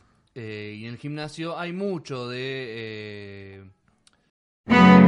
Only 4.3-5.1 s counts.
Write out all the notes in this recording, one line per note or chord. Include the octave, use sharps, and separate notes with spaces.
F#2 C#3 F#3 A3 B3